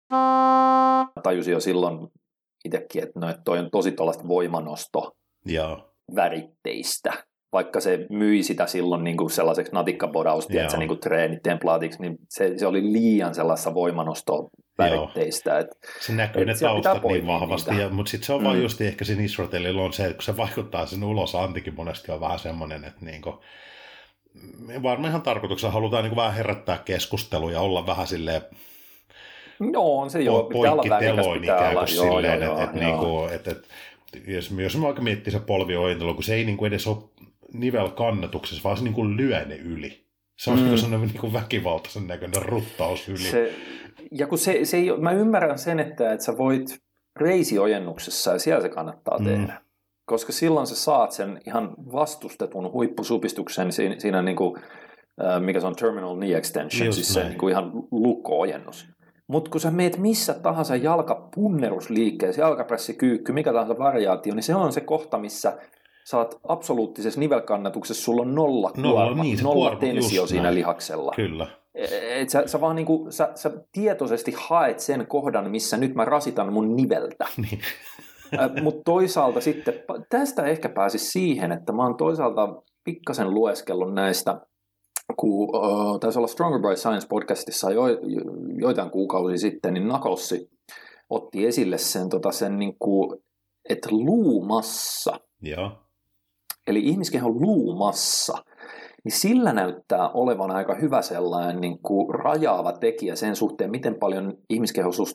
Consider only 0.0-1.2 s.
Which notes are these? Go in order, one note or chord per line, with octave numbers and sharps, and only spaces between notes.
C4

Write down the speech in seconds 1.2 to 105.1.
tajusin jo silloin itsekin, että no, et toi on tosi tuollaista voimanosto Joo. väritteistä. Vaikka se myi sitä silloin niin kuin sellaiseksi natikkabodausti, että se niin kuin treenit templaatiksi, niin se, se oli liian sellaista voimanosto väritteistä. Et, se näkyy ne taustat niin vahvasti, ja, mutta sitten se on mm. vaan just ehkä siinä Israelilla on se, että kun se vaikuttaa sen ulos, Antikin monesti on vähän semmoinen, että niinku, varmaan ihan tarkoituksena halutaan niinku vähän herättää keskustelua ja olla vähän silleen No on se joo, pitää olla pitää olla. Silleen, joo, että, että, niinku, että, että, jos, jos mä vaikka miettii se polviojentelu, kun se ei niinku edes ole nivelkannatuksessa, vaan se niinku lyö ne yli. Se on mm. sellainen niin kuin väkivaltaisen näköinen ruttaus yli. Se, ja kun se, se ei, mä ymmärrän sen, että, että sä voit reisiojennuksessa ja siellä se kannattaa mm. tehdä. Koska silloin sä saat sen ihan vastustetun huippusupistuksen siinä, siinä niin kuin, mikä se on terminal knee extension, Just siis näin. se niin kuin ihan lukko-ojennus. Mutta kun sä meet missä tahansa jalkapunnerusliikkeessä, jalkapressikyykky, mikä tahansa variaatio, niin se on se kohta, missä sä oot absoluuttisessa nivelkannatuksessa, sulla on nolla kuorma, nolla, niin, nolla kuorma, tensio siinä näin. lihaksella. Kyllä. Et sä, sä vaan niinku, sä, sä tietoisesti haet sen kohdan, missä nyt mä rasitan mun niveltä. Niin. Mutta toisaalta sitten, tästä ehkä pääsi siihen, että mä oon toisaalta pikkasen lueskellut näistä, kun uh, taisi olla Stronger by Science podcastissa jo, joitain kuukausia sitten, niin Nakolsi otti esille sen, tota, sen niin kuin, että luumassa, Joo. Eli ihmiskehon luumassa, niin sillä näyttää olevan aika hyvä sellainen niin kuin rajaava tekijä sen suhteen, miten paljon ihmiskeho